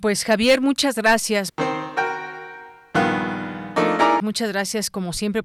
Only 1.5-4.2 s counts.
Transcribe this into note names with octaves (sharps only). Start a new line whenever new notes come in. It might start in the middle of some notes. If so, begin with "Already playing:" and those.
D#3 C4 C5
F#4 A#4 G5
A#1 G2 D#3 B3 F4 F#6
F3 A3 A#3 D4 D#4
D#4 E4 G#4 A#4 D5 A#5